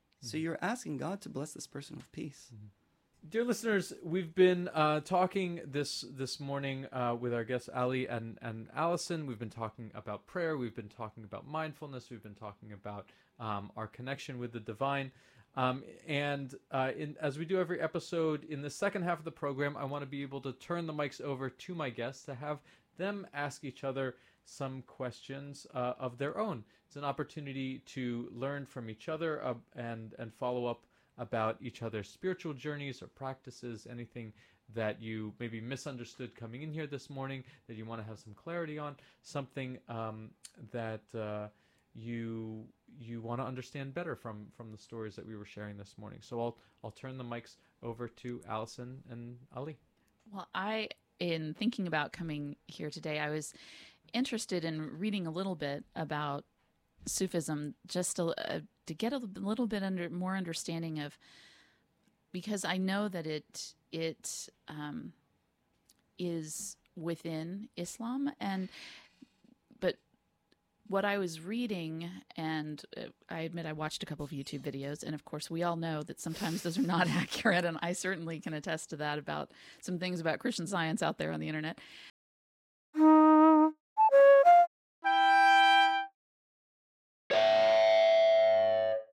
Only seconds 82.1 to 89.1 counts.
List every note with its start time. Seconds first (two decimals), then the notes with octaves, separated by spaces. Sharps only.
82.95 D#4
83.97 A5
84.11 C#5
84.45 F5
85.05 E4 G5
87.31 C#5 E5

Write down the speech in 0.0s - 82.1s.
So you're asking God to bless this person with peace. Dear listeners, we've been uh, talking this this morning uh, with our guests Ali and and Allison. We've been talking about prayer. We've been talking about mindfulness. We've been talking about um, our connection with the divine. Um, and uh, in, as we do every episode, in the second half of the program, I want to be able to turn the mics over to my guests to have them ask each other some questions uh, of their own. It's an opportunity to learn from each other uh, and and follow up about each other's spiritual journeys or practices, anything that you maybe misunderstood coming in here this morning that you want to have some clarity on, something um, that uh, you you want to understand better from from the stories that we were sharing this morning. So I'll I'll turn the mics over to Allison and Ali. Well, I in thinking about coming here today, I was interested in reading a little bit about Sufism just a, uh, to get a little bit under more understanding of because I know that it it um, is within Islam and but what I was reading, and uh, I admit I watched a couple of YouTube videos, and of course, we all know that sometimes those are not accurate, and I certainly can attest to that about some things about Christian science out there on the internet.